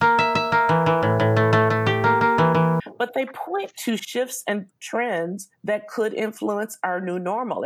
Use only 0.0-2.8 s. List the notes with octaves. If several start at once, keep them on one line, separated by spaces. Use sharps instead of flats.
A#3
E5
E5
A#3
E3
E3
A2
A2
A3
A3
A3
G4
A#3
A#3
E3
E3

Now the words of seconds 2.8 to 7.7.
But they point to shifts and trends that could influence our new normal.